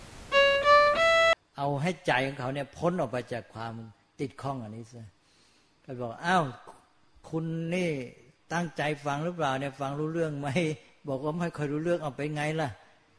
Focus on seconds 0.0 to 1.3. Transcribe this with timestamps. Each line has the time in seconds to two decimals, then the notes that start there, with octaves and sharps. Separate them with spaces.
0.32 C#5
0.65 D5
0.96 E5